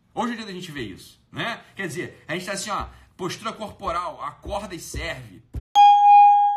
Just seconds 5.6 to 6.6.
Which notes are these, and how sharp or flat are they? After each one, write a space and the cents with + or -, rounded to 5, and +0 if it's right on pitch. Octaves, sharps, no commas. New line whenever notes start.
G#5 -25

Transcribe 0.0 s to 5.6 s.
Hoje é o dia da gente ver isso, né? Quer dizer, a gente está assim, ó, postura corporal, acorda e serve,